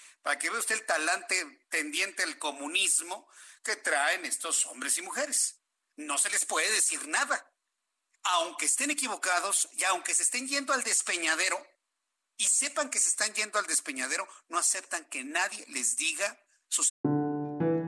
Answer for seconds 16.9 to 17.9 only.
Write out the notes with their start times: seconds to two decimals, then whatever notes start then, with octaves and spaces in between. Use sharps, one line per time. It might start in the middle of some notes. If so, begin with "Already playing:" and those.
17.04 D3
17.60 E3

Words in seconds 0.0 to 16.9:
Para que vea usted el talante tendiente al comunismo que traen estos hombres y mujeres no se les puede decir nada. Aunque estén equivocados y aunque se estén yendo al despeñadero y sepan que se están yendo al despeñadero, no aceptan que nadie les diga sus